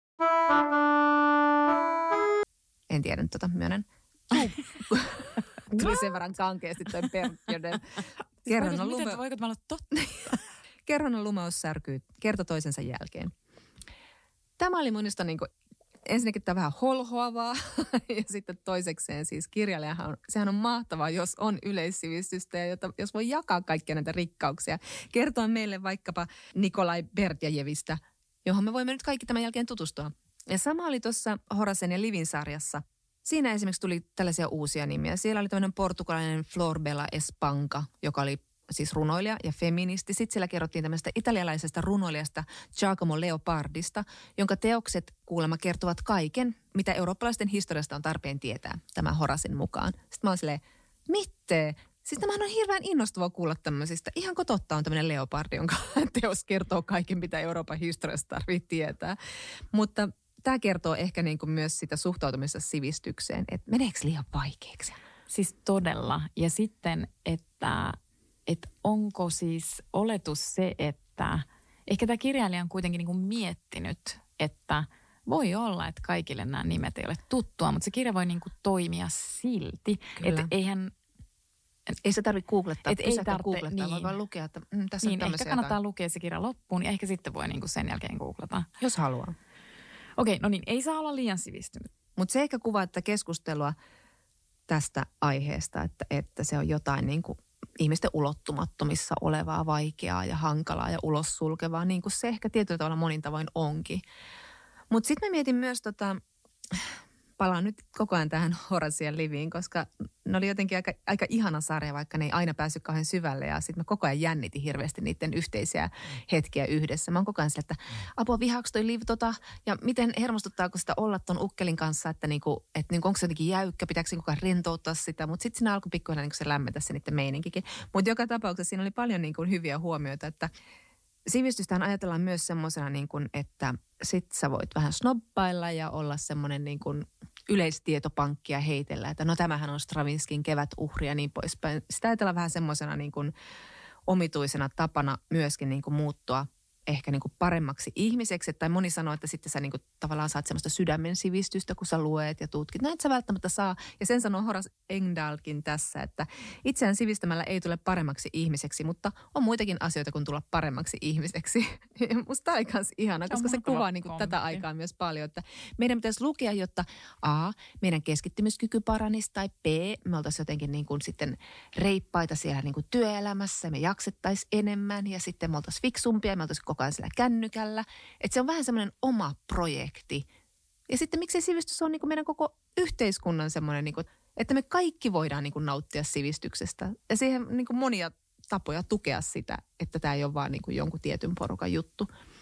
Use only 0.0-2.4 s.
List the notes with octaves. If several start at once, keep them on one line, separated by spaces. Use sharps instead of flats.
E4
D4
D4
E4
G#4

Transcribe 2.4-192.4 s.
En tiedä tota, myönnän. Tuli sen verran kankeasti toi Berdjajev. Kerronnan lume... Voiko tämä olla totta? Kerronnan lumaus särkyy kerta toisensa jälkeen. Tämä oli monista niin ensinnäkin tämä vähän holhoavaa ja sitten toisekseen siis kirjailijahan, sehän on mahtavaa, jos on yleissivistystä ja jota, jos voi jakaa kaikkia näitä rikkauksia. Kertoa meille vaikkapa Nikolai Bertjajevistä, johon me voimme nyt kaikki tämän jälkeen tutustua. Ja sama oli tuossa Horasen ja Livin sarjassa. Siinä esimerkiksi tuli tällaisia uusia nimiä. Siellä oli tämmöinen portugalainen Florbella Espanca, joka oli siis runoilija ja feministi. Sitten siellä kerrottiin tämmöistä italialaisesta runoilijasta Giacomo Leopardista, jonka teokset kuulemma kertovat kaiken, mitä eurooppalaisten historiasta on tarpeen tietää, tämä Horasin mukaan. Sitten mä oon silleen, mitte? Siis tämähän on hirveän innostava kuulla tämmöisistä. Ihan totta on tämmöinen Leopardi, jonka teos kertoo kaiken, mitä Euroopan historiasta tarvitsee tietää. Mutta tämä kertoo ehkä niin kuin myös sitä suhtautumista sivistykseen, että meneekö liian vaikeaksi? Siis todella. Ja sitten, että että onko siis oletus se, että ehkä tämä kirjailija on kuitenkin niin kuin miettinyt, että voi olla, että kaikille nämä nimet ei ole tuttua, mutta se kirja voi niin kuin toimia silti. Että eihän ei se tarvitse googlettaa, et ei tarvitse, googlettaa, niin. voi lukea, että mm, tässä niin, on ehkä kannattaa jotain. lukea se kirja loppuun ja ehkä sitten voi niin kuin sen jälkeen googlata. Jos haluaa. Okei, no niin, ei saa olla liian sivistynyt. Mutta se ehkä kuvaa että keskustelua tästä aiheesta, että, että se on jotain niin kuin ihmisten ulottumattomissa olevaa, vaikeaa ja hankalaa ja ulos sulkevaa, niin kuin se ehkä tietyllä tavalla monin tavoin onkin. Mutta sitten mä mietin myös tota, palaan nyt koko ajan tähän Horasian liviin, koska ne oli jotenkin aika, aika ihana sarja, vaikka ne ei aina päässyt kauhean syvälle. Ja sitten mä koko ajan jännitin hirveästi niiden yhteisiä hetkiä yhdessä. Mä oon koko ajan sillä, että apua vihaako toi Liv tota, ja miten hermostuttaako sitä olla ton ukkelin kanssa, että, niinku, että niinku, onko se jotenkin jäykkä, pitääkö koko ajan rentouttaa sitä. Mutta sitten siinä alkoi pikkuhiljaa niinku se lämmetä se niiden meininkikin. Mutta joka tapauksessa siinä oli paljon niinku hyviä huomioita, että sivistystähän ajatellaan myös semmoisena, niin että sit sä voit vähän snobbailla ja olla semmoinen niin kuin yleistietopankki ja heitellä, että no tämähän on Stravinskin kevätuhri ja niin poispäin. Sitä ajatellaan vähän semmoisena niin kuin omituisena tapana myöskin niin kuin muuttua– ehkä niin kuin paremmaksi ihmiseksi. Tai moni sanoo, että sitten sä niin kuin tavallaan saat semmoista sydämen sivistystä, kun sä luet ja tutkit. Näin no sä välttämättä saa. Ja sen sanoo Horace Engdahlkin tässä, että itseään sivistämällä ei tule paremmaksi ihmiseksi, mutta on muitakin asioita kuin tulla paremmaksi ihmiseksi. Musta on myös ihana, koska se kuvaa niin kuin tätä aikaa myös paljon, että meidän pitäisi lukea, jotta A, meidän keskittymiskyky paranisi, tai B, me oltaisiin jotenkin niin kuin sitten reippaita siellä niin kuin työelämässä, me jaksettaisiin enemmän ja sitten me oltaisiin fiksumpia, me oltaisiin koko ajan sillä kännykällä. Että se on vähän semmoinen oma projekti. Ja sitten miksi sivistys on niin kuin meidän koko yhteiskunnan semmoinen, niin kuin, että me kaikki voidaan niin kuin nauttia sivistyksestä. Ja siihen niin kuin monia tapoja tukea sitä, että tämä ei ole vaan niin kuin jonkun tietyn porukan juttu.